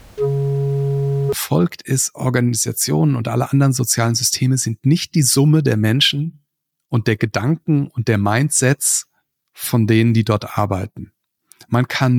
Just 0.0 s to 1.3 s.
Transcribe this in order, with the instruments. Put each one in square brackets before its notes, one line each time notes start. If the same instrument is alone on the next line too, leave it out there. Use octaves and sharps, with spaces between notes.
[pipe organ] C#3